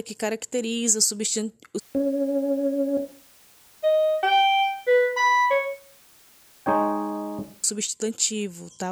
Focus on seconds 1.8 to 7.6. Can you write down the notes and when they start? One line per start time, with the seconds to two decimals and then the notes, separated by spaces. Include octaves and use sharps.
1.95 C#4
3.84 D#5
4.23 G5
4.87 B4
5.17 B5
5.51 C#5
6.66 G#3 D#4 C#5 G5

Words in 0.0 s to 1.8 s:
que caracteriza o